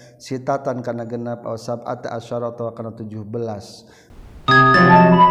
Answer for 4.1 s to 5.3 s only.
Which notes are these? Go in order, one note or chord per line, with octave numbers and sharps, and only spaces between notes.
C3 D#6 G#6
C3 F3 F#3 A6
D#5 A5
B5